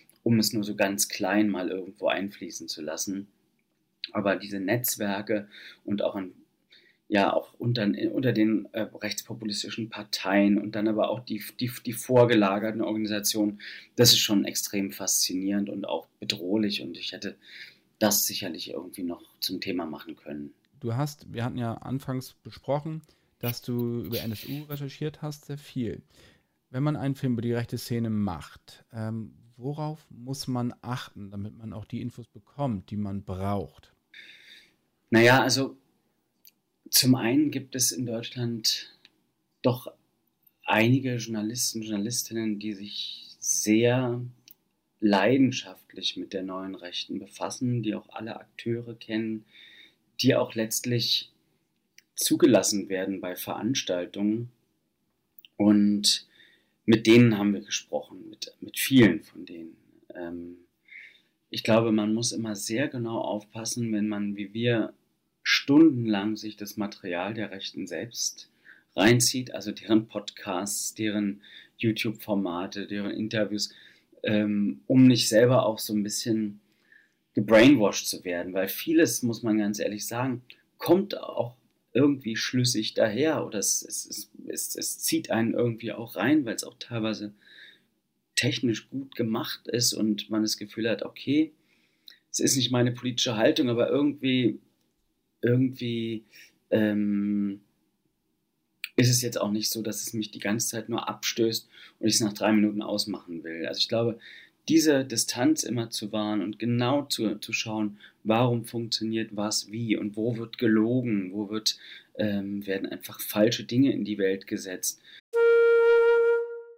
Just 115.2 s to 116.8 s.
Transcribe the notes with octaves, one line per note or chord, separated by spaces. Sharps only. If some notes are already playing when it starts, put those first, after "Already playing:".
A#4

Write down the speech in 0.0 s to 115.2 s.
um es nur so ganz klein mal irgendwo einfließen zu lassen. Aber diese Netzwerke und auch an ja auch unter, unter den äh, rechtspopulistischen Parteien und dann aber auch die, die, die vorgelagerten Organisationen, das ist schon extrem faszinierend und auch bedrohlich und ich hätte das sicherlich irgendwie noch zum Thema machen können. Du hast, wir hatten ja anfangs besprochen, dass du über NSU recherchiert hast, sehr viel. Wenn man einen Film über die rechte Szene macht, ähm, worauf muss man achten, damit man auch die Infos bekommt, die man braucht? Naja, also zum einen gibt es in Deutschland doch einige Journalisten, Journalistinnen, die sich sehr leidenschaftlich mit der neuen Rechten befassen, die auch alle Akteure kennen, die auch letztlich zugelassen werden bei Veranstaltungen. Und mit denen haben wir gesprochen, mit, mit vielen von denen. Ähm, ich glaube, man muss immer sehr genau aufpassen, wenn man, wie wir, stundenlang sich das Material der Rechten selbst reinzieht, also deren Podcasts, deren YouTube-Formate, deren Interviews, ähm, um nicht selber auch so ein bisschen gebrainwashed zu werden, weil vieles, muss man ganz ehrlich sagen, kommt auch irgendwie schlüssig daher oder es, es, es, es zieht einen irgendwie auch rein, weil es auch teilweise technisch gut gemacht ist und man das Gefühl hat, okay, es ist nicht meine politische Haltung, aber irgendwie, irgendwie ähm, ist es jetzt auch nicht so, dass es mich die ganze Zeit nur abstößt und ich es nach drei Minuten ausmachen will. Also ich glaube, diese Distanz immer zu wahren und genau zu, zu schauen, warum funktioniert was wie und wo wird gelogen, wo wird, ähm, werden einfach falsche Dinge in die Welt gesetzt.